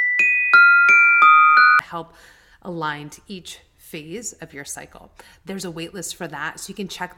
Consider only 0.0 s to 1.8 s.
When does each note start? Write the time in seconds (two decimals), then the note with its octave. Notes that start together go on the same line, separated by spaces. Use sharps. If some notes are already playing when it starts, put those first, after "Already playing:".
Already playing: B6
0.19 D#7
0.54 F6
0.89 D7
1.22 D#6
1.57 F#6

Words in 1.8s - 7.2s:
help align to each phase of your cycle. There's a waitlist for that, so you can check